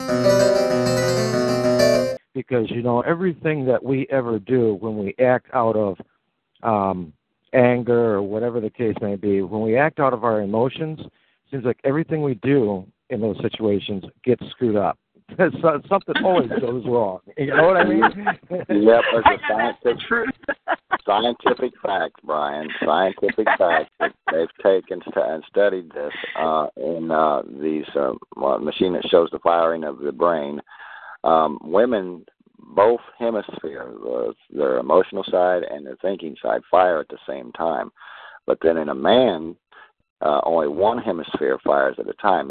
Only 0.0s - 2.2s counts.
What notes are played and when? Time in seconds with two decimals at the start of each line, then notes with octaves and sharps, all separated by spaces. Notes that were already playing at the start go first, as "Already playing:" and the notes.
Already playing: C4
0.09 B2
0.24 G3
0.29 B4
0.39 B2 C5
0.55 C4
0.70 B2
0.86 C4 C5
0.97 B2 B4
1.08 C5
1.17 A3
1.33 B2
1.48 C4
1.64 B2
1.79 A3 D5
1.94 C4